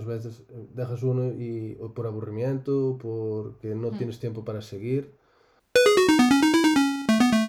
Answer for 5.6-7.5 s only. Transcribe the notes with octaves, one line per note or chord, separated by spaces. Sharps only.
B4
G#4
F#4
D#4
B3
C#4
D#4
E4
D#4
C#4
A3
B3
A3